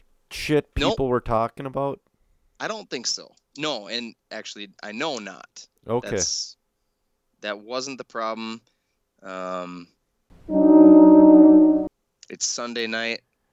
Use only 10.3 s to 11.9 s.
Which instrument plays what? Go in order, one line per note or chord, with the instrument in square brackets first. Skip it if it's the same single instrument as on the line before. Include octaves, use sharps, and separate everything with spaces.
[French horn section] F#3 D4 D#4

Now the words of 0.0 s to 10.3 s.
shit Nope. people were talking about? I don't think so. No, and actually, I know not. Okay. That's that wasn't the problem. Um,